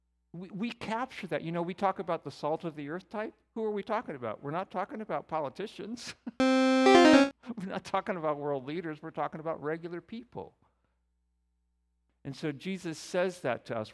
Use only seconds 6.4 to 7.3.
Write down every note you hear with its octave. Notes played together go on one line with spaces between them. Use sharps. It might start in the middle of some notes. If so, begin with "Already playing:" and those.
Already playing: C4
G4
F4
D#4
C#4